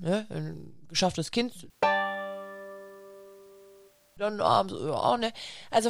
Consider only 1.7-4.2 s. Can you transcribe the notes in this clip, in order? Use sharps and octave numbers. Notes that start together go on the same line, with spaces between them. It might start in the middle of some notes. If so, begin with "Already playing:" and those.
G3 D5 G5 A5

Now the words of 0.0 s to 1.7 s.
Ne? Ein geschafftes Kind